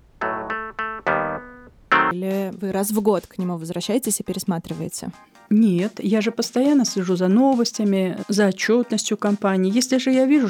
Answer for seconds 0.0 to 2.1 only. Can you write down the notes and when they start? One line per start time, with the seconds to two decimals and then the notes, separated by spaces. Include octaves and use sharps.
0.21 B1 A2 F#3 A3
0.50 A3
0.79 A3
1.07 D#2 D#3 G3 B3
1.92 D#3 F#3 A3 C4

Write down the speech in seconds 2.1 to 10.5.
или вы раз в год к нему возвращаетесь и пересматриваете? Нет, я же постоянно слежу за новостями, за отчетностью компании. Если же я вижу,